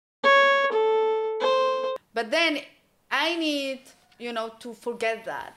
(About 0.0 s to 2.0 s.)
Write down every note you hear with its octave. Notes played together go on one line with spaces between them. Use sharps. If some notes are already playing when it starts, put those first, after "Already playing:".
C#5
A4
C5